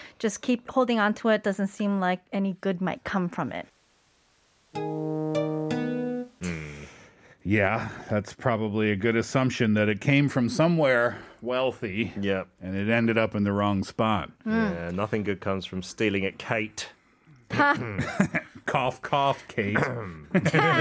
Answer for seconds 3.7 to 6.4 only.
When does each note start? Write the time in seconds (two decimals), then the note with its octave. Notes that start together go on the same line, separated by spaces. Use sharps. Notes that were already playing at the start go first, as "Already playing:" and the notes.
4.75 D#3 G#4
5.35 D5
5.71 B3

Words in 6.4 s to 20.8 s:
Mm. Yeah, that's probably a good assumption that it came from somewhere wealthy. Yep. And it ended up in the wrong spot. Yeah, nothing good comes from stealing at Kate. cough, cough, Kate.